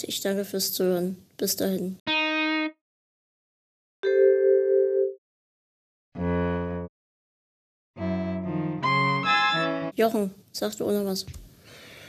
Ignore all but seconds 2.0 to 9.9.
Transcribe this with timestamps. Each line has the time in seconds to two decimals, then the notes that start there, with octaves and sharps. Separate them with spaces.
2.07 D#4
4.03 G4 A4 C5
6.17 F2
7.97 F#2 E4
8.43 D#3 F3
8.82 C#3 F#3 C6
9.25 G#5 C6 E6 G#6 A6
9.56 E3 C#4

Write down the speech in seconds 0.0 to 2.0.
Ich danke fürs Zuhören. Bis dahin.